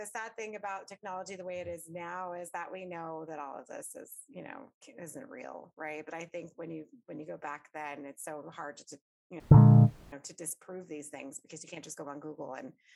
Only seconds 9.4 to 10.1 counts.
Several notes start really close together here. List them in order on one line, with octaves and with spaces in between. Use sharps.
D3 A#2 G#3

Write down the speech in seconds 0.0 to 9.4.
The sad thing about technology, the way it is now, is that we know that all of this is, you know, isn't real, right? But I think when you when you go back then, it's so hard to you